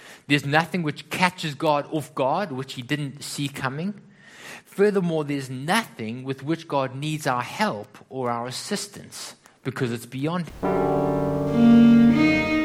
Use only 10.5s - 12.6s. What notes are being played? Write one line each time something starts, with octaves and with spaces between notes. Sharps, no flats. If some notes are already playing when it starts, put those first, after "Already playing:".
F#2 D3 G3
A#3
D#4